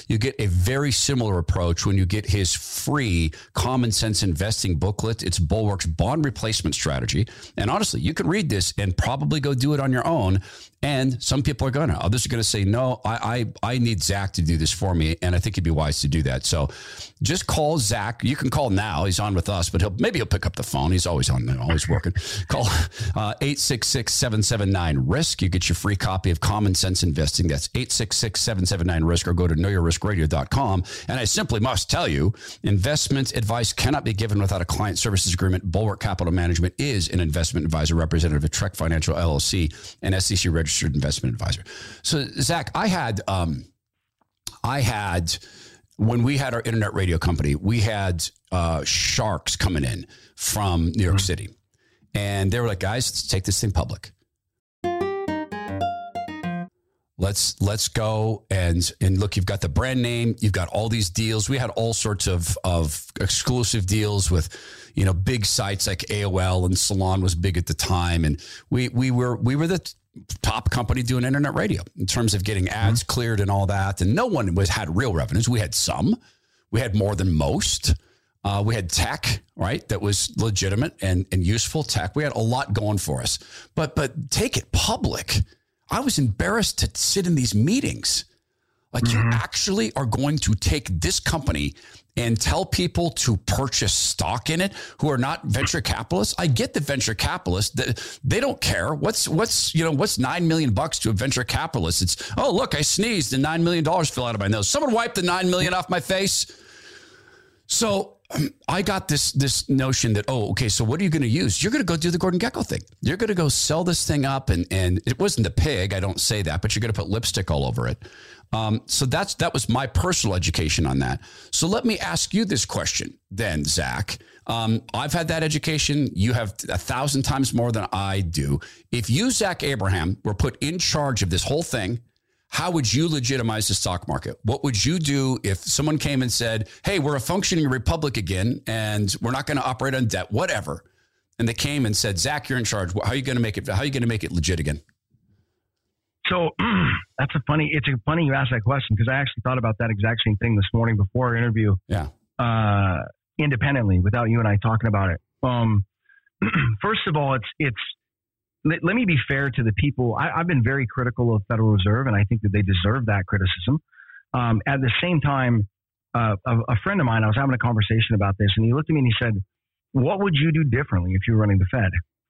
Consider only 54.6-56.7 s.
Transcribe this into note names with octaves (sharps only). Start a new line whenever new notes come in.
F4
G4
D#4
G#3
G2
F5
F5
D#4
F3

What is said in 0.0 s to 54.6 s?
You get a very similar approach when you get his free common sense investing booklet. It's Bulwark's bond replacement strategy. And honestly, you can read read this and probably go do it on your own. And some people are going to. Others are going to say, no, I, I, I need Zach to do this for me. And I think it'd be wise to do that. So just call Zach. You can call now. He's on with us, but he'll maybe he'll pick up the phone. He's always on, always working. call uh, 866 779 RISK. You get your free copy of Common Sense Investing. That's 866 779 RISK or go to knowyourriskradio.com. And I simply must tell you, investment advice cannot be given without a client services agreement. Bulwark Capital Management is an investment advisor representative of Trek Financial LLC and SEC registered registered investment advisor. So, Zach, I had, um, I had, when we had our internet radio company, we had uh, sharks coming in from New York mm-hmm. City, and they were like, "Guys, let's take this thing public.